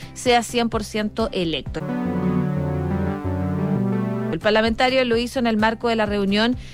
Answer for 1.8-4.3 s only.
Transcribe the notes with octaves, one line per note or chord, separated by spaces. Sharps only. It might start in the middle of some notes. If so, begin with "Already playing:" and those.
Already playing: D3 F#3
B3
F2
F#3
D3
F2
F2
G3
D3
F#2
F#2
G3
B2
A3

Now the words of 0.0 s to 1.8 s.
sea 100% electo.